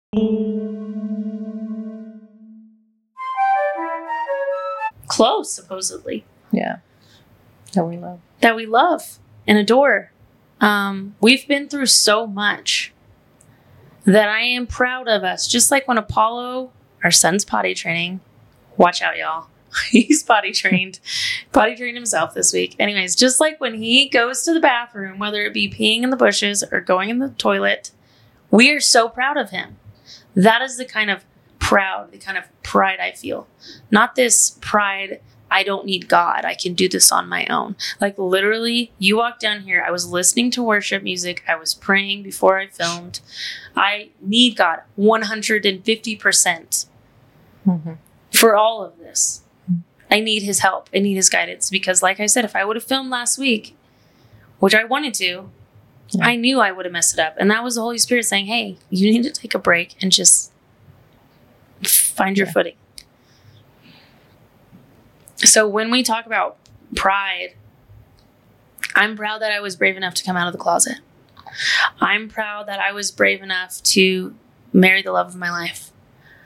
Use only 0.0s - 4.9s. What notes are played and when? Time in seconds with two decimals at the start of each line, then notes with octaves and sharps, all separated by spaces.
0.13 G#3 A3
3.17 C6
3.35 G5
3.55 D5
3.75 E4
4.06 A#5
4.26 C#5
4.50 E6
4.77 A5